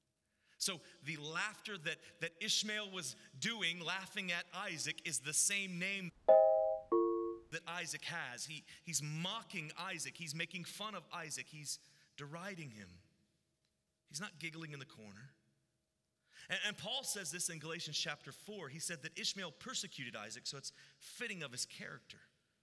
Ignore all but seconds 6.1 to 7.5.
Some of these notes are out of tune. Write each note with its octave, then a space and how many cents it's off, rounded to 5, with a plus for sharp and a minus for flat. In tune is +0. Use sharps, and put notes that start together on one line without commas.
C5 +20 D#5 +35 G5 +35
F4 -25 A4 +45 C#6 -10